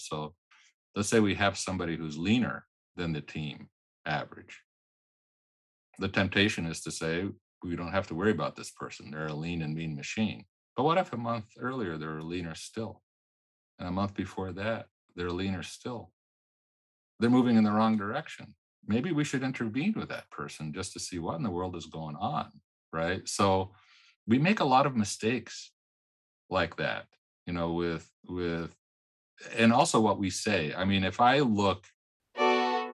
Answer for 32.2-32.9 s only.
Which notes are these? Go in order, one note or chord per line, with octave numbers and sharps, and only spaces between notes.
B3 F#4 A4 D5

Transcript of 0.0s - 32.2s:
So let's say we have somebody who's leaner than the team average the temptation is to say we don't have to worry about this person. They're a lean and mean machine. But what if a month earlier they're leaner still? And a month before that, they're leaner still. They're moving in the wrong direction. Maybe we should intervene with that person just to see what in the world is going on. Right. So we make a lot of mistakes like that, you know, with, with, and also what we say. I mean, if I look